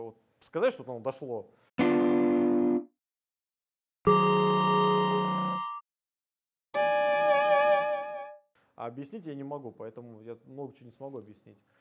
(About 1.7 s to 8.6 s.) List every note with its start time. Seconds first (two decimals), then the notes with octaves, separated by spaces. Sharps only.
1.79 B3 D4 F4
4.07 D#3 F#3 G#4 A#5 C6 D6
6.74 D5 G#5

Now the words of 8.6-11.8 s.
а объяснить я не могу, поэтому я много чего не смогу объяснить.